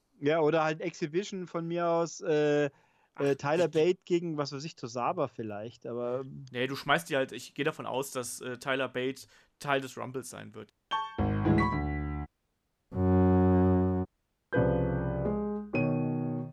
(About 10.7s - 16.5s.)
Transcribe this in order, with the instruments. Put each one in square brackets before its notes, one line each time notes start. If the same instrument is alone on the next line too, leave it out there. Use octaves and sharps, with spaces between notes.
[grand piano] A5 C#6 G6 G7
G#1
D2 A2 E3 G#3
B5 C#6 B6
D2
[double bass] F#2
[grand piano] C2 C#3 F3 B4 G6
G#3
B2 D#3 C#5 D#7